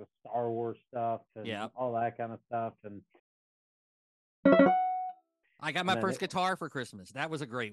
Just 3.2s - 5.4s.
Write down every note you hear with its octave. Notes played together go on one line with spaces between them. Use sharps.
C#4
E5
C#4
F#5